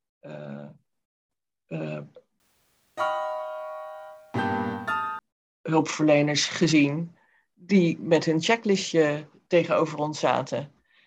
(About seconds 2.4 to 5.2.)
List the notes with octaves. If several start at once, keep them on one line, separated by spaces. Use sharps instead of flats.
D#5 F#5 G5 B5 C#6 F6
G2 A#2 B3 G4 A5 G6
A5 D#6 F6 A6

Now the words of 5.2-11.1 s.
hulpverleners gezien die met hun checklistje tegenover ons zaten.